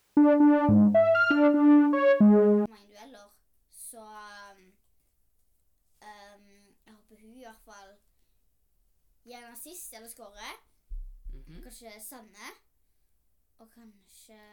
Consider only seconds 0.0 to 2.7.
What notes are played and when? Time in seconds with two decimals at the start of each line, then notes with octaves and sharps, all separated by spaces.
0.17 D4
0.40 D4
0.68 G#2
0.94 E5
1.15 F6
1.30 D4
1.54 D4
1.93 C#5
2.20 G#3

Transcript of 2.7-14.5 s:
mange dueller, så um, um, Jeg håper hun i hvert fall gjerne sist eller scorer. Mm -hmm. Kanskje Sanne. Og kanskje